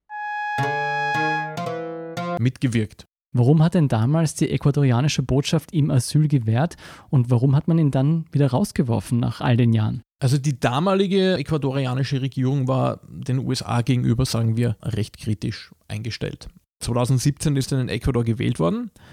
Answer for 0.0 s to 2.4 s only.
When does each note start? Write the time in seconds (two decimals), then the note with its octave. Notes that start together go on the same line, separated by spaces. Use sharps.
0.12 G#5
0.58 C#3
0.63 D3
1.14 D#3
1.57 F3
1.66 E3
2.17 F3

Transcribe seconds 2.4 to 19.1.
mitgewirkt. Warum hat denn damals die ecuadorianische Botschaft ihm Asyl gewährt und warum hat man ihn dann wieder rausgeworfen nach all den Jahren? Also die damalige ecuadorianische Regierung war den USA gegenüber, sagen wir, recht kritisch eingestellt. 2017 ist dann in Ecuador gewählt worden.